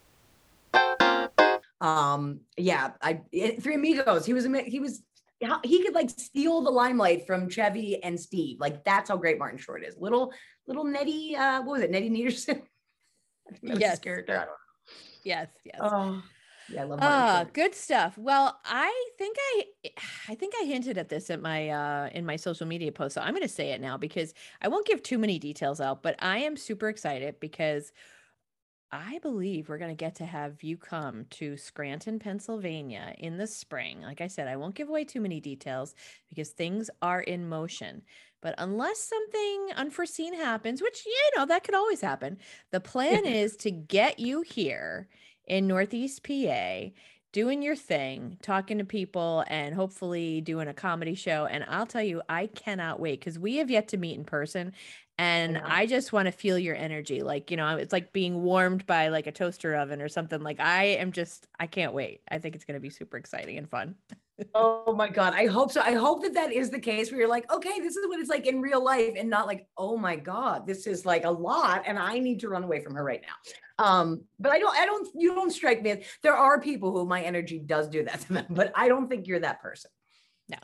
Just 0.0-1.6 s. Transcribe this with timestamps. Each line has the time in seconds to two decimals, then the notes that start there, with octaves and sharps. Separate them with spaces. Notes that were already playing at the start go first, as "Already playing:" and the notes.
0.74 F#4 A4 C5 G5
1.00 A#3 C4 C#4 F4 G4
1.38 D#4 F#4 G#4 C5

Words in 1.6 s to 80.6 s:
Um, yeah, I it- Three Amigos. He was he was he could like steal the limelight from Chevy and Steve. Like that's how great Martin Short is. Little little Nettie. Uh, what was it? Nettie Neederson. I think that was his Yes. character. Yes, yes. Oh, yeah, I love Ah, good stuff. Well, I think I I think I hinted at this at my uh in my social media post. So I'm going to say it now because I won't give too many details out, but I am super excited because I believe we're going to get to have you come to Scranton, Pennsylvania in the spring. Like I said, I won't give away too many details because things are in motion. But unless something unforeseen happens, which you know that could always happen, the plan is to get you here in Northeast PA doing your thing, talking to people, and hopefully doing a comedy show. And I'll tell you, I cannot wait because we have yet to meet in person. And know. I just want to feel your energy. Like, you know, it's like being warmed by like a toaster oven or something. Like, I am just, I can't wait. I think it's going to be super exciting and fun. Oh my God. I hope so. I hope that that is the case where you're like, okay, this is what it's like in real life and not like, oh my God, this is like a lot and I need to run away from her right now. Um, but I don't, I don't, you don't strike me as there are people who my energy does do that to them, but I don't think you're that person.